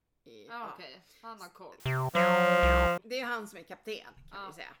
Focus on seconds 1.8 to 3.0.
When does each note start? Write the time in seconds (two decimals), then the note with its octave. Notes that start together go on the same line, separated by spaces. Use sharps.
1.86 C3
2.15 F3 F#3
2.63 C2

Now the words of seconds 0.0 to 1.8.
i, Ja, ja. okej. Han har koll.